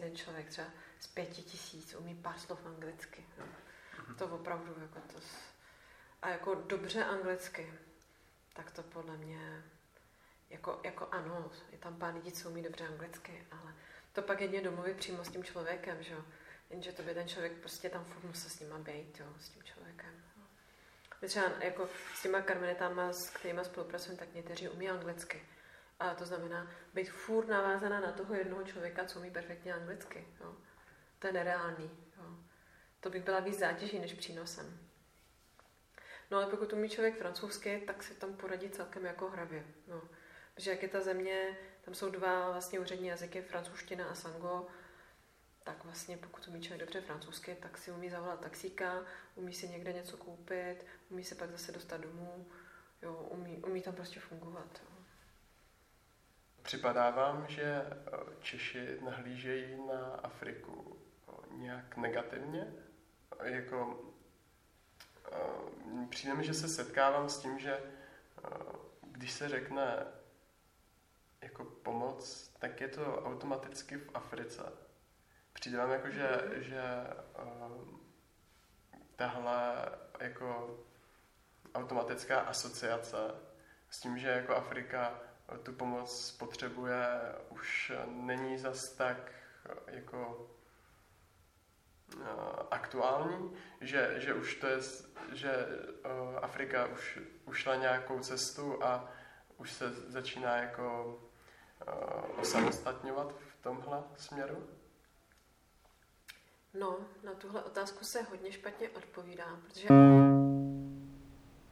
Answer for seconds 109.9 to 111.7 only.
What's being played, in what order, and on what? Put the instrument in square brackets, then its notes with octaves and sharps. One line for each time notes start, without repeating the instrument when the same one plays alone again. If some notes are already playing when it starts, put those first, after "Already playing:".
Already playing: [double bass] C#3